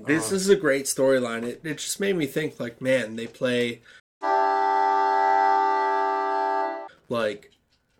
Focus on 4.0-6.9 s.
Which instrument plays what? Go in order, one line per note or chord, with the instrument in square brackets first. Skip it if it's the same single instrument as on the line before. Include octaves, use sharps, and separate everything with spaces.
[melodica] D4 E4 G4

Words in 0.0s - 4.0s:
Uh, this is a great storyline. It, it just made me think like, man, they play